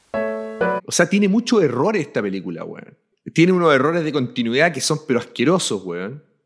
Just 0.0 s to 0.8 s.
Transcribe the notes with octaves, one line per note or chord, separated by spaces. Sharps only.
A3 C#5 E5
F#3 B4 D5